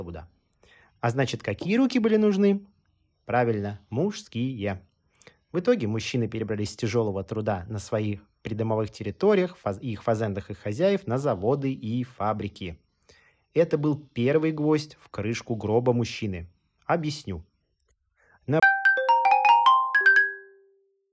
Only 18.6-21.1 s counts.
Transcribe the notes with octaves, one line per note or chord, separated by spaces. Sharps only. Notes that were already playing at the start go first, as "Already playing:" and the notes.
G5 G6
G6
C5
A#5
G5
C5 G#5
G#5
A#5
G5 C6
G#6
G4
G6
G#6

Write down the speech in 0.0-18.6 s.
лабуда. А значит, какие руки были нужны? Правильно, мужские. В итоге мужчины перебрались с тяжелого труда на своих придомовых территориях, фаз их фазендах и хозяев на заводы и фабрики. Это был первый гвоздь в крышку гроба мужчины. Объясню. На